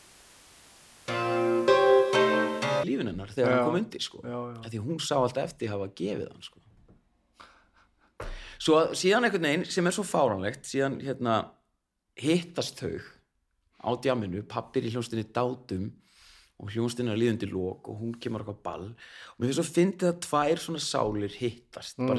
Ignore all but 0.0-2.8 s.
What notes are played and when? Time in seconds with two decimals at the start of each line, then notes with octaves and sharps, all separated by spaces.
1.08 A#2 F3 C4 F4
1.68 G4 C5 C#5
2.13 A3 D#4 A4 C5
2.62 C#3 F3 C#4 D4